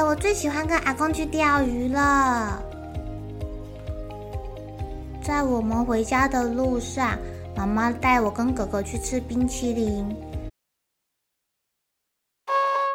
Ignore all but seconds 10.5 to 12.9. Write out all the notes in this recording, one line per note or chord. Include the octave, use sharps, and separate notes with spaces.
C#5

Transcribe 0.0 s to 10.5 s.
我最喜欢跟阿公去钓鱼了。在我们回家的路上，妈妈带我跟哥哥去吃冰淇淋。